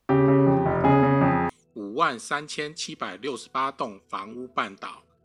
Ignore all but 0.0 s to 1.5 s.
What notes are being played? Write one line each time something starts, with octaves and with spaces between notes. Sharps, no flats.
C#3 G4
C#3
F2
F1
C#3 G#4
C#3
F2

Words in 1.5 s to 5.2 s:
五万三千七百六十八栋房屋半倒。